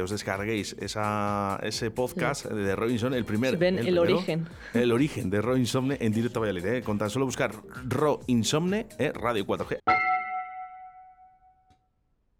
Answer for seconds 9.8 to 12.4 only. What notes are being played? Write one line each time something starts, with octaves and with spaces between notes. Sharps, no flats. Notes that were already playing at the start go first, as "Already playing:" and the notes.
F#5 E6 B6 C7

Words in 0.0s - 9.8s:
os descarguéis esa, ese podcast de Roy Insomne, el primer. Ven el, origen. El origen de Roy Insomne en directo a Valladolid, ¿eh? Con tan solo buscar Roy Insomne, ¿eh? Radio 4G,